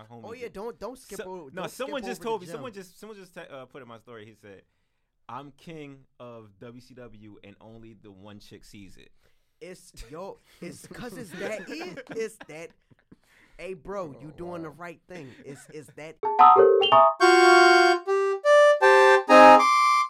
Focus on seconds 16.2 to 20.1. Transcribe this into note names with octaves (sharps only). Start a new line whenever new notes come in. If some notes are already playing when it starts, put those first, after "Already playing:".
G#4 A5
F#5 A5 A#5 C6 D#6 E6
G4 A4 A#4 C5 C#5
G#4 G5 F7 G7
E5 G#5 A#5 C6 C#6 D#6
F4 F#4 F5 C#6 G6
G4
D5
G4 C5 G5 A5
C4 D#4 G#4 G#5 A#5
C6 D6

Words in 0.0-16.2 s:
homie. Oh yeah, don't don't skip So- over. no, don't skip someone just told me. Someone just someone just te- uh, put in my story. He said, "I'm king of WCW, and only the one chick sees it." It's yo. It's because it's that. E- it's that. Hey, bro, you oh, doing the right thing. It's it's that